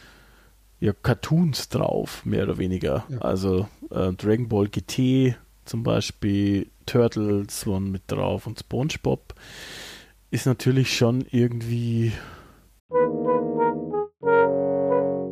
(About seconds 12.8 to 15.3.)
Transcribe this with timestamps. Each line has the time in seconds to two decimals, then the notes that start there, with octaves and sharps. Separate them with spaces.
12.92 E2 D#3 A#3 B4
13.25 B4
13.57 A#4
13.90 G#4
14.23 F#2 C#3 F#3 A#4
14.88 B4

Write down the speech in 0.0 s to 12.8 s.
ja, Cartoons drauf, mehr oder weniger. Ja. Also äh, Dragon Ball GT zum Beispiel, Turtles waren mit drauf und SpongeBob ist natürlich schon irgendwie